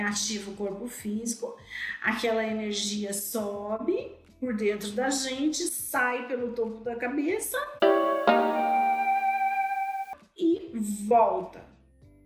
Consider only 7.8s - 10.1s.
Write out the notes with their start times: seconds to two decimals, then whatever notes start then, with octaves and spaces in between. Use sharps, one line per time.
7.82 E4 G4 C#5 D5
8.27 A#3 D#4 G4
8.53 G5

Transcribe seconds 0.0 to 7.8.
Ativa o corpo físico, aquela energia sobe por dentro da gente, sai pelo topo da cabeça